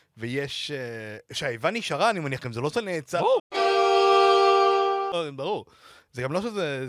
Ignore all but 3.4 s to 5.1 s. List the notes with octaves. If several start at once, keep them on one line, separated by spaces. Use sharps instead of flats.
A#3 G4